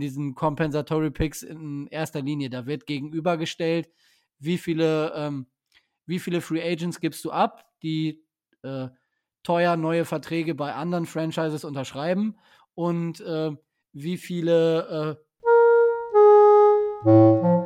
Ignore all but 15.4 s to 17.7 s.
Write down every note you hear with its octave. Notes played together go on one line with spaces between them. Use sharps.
A#4
G#4
A2
F3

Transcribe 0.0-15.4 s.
diesen Compensatory Picks in erster Linie. Da wird gegenübergestellt, wie viele, ähm, wie viele Free Agents gibst du ab, die äh, teuer neue Verträge bei anderen Franchises unterschreiben und äh, wie viele äh,